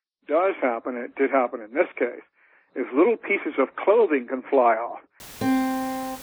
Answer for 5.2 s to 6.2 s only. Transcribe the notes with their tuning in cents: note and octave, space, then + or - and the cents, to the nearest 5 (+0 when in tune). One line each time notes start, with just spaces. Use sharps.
C4 +0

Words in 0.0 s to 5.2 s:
does happen, and it did happen in this case, is little pieces of clothing can fly off